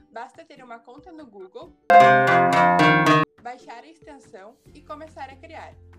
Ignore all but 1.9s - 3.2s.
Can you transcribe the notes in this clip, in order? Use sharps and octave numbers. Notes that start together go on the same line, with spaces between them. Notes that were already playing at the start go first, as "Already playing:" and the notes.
Already playing: G#3 C5 F5
C3
F2
F2
D#3
D#3